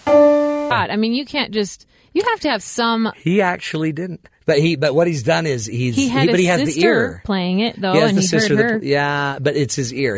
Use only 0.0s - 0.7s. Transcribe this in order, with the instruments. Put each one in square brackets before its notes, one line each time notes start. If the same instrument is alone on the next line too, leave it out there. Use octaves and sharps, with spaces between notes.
[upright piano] D4